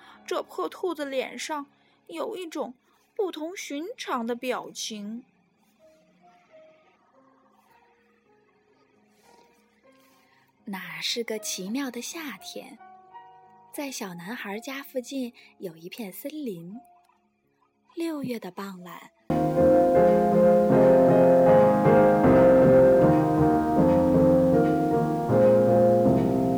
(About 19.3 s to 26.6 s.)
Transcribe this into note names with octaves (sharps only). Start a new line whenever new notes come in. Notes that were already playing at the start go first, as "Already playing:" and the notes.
Already playing: D#2 D#3 C4 F4 C5
D#2 D#3 C4 F4 C5
F3 G#3 F4 C5
F3 G#3 F4 C5
C3 F3 C4 G#4 D#5
C3 F3 C4 G#4 D#5
G#2 D#3 A#3 G#4 C5
G#2 D#3 A#3 G#4 C5
C2 C3 F3 C4 F4
C2 C3 F3 C4 F4
D#2 D#3 A#3 D#4
D#2 D#3 A#3 D#4
F2 D#3 C4
F2 D#3 C4
D#3 A#3 F4 A#4
D#3 A#3 F4 A#4
A#2 G#3 C4 F4 C5
A#2 G#3 C4 F4 C5
C2 C3 F3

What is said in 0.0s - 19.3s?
这破兔子脸上有一种不同寻常的表情。”那是个奇妙的夏天，在小男孩家附近有一片森林。六月的傍晚。